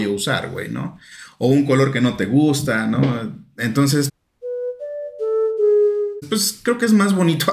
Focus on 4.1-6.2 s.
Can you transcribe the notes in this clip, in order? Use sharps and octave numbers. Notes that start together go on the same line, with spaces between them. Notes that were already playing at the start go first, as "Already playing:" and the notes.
B4
D5
A4
G#4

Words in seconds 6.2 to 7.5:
pues creo que es más bonito